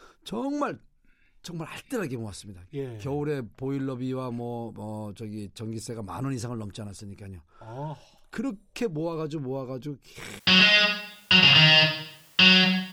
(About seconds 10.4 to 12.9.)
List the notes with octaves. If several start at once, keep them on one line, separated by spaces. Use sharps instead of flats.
F#3
G#3
F#3
C#3
D#3
F#3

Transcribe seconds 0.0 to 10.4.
정말 정말 알뜰하게 모았습니다. 예. 겨울에 보일러비와 뭐, 뭐, 저기 전기세가 만 원 이상을 넘지 않았으니까요. 아. 그렇게 모아가지고 모아가지고